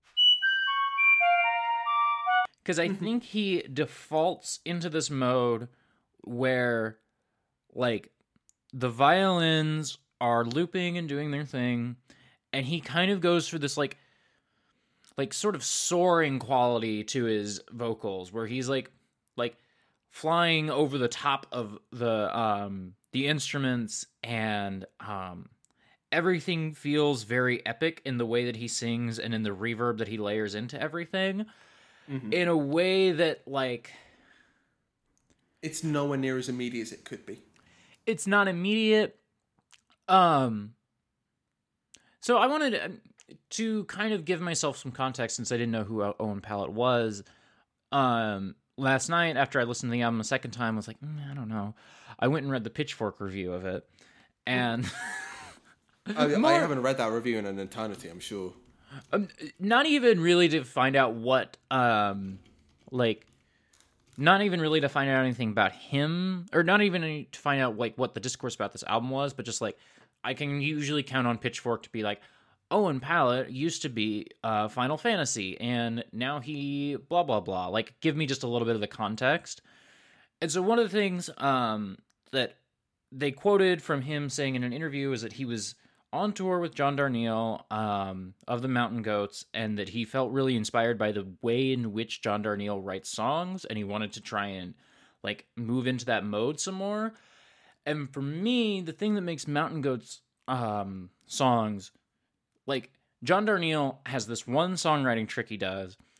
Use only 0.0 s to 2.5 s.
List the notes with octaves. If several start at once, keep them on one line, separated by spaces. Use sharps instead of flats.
F#7
G6
C#6
D7
F5
A#5
D6
F#5